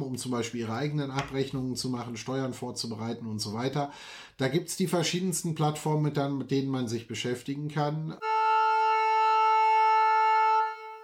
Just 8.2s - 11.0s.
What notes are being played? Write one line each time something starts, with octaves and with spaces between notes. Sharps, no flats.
A4 E6 F6